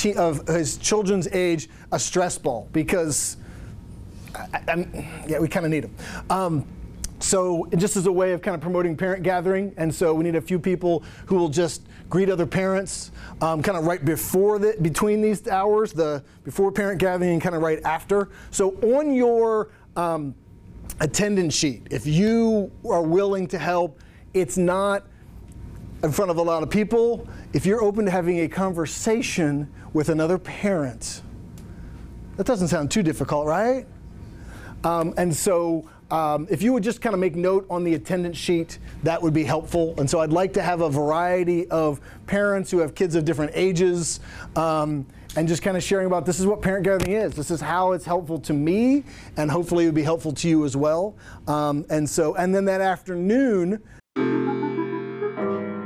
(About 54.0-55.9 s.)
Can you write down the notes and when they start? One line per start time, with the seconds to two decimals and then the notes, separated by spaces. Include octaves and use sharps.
54.16 C3 F3 A3 D#4
54.32 D#4
54.47 C#4
54.62 D4
54.77 E4
54.92 E4
55.22 G#4
55.37 G#2 E3 G3 G4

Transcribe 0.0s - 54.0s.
of his children's age a stress ball because I, yeah, we kind of need them. Um, so just as a way of kind of promoting parent gathering, and so we need a few people who will just greet other parents, um, kind of right before the between these hours, the before parent gathering and kind of right after. So on your um, attendance sheet, if you are willing to help, it's not in front of a lot of people. If you're open to having a conversation with another parent, that doesn't sound too difficult, right? Um, and so, um, if you would just kind of make note on the attendance sheet, that would be helpful. And so, I'd like to have a variety of parents who have kids of different ages um, and just kind of sharing about this is what parent gathering is. This is how it's helpful to me, and hopefully, it would be helpful to you as well. Um, and so, and then that afternoon,